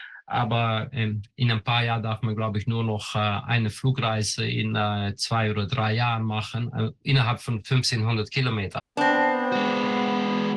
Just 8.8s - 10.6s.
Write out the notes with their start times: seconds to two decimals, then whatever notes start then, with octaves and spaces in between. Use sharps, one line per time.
8.97 B3 C4 D4
9.52 G#3 F#4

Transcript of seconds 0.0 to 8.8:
Aber ähm, in ein paar Jahren darf man, glaube ich, nur noch äh, eine Flugreise in äh, zwei oder drei Jahren machen, äh, innerhalb von 1500 Kilometer.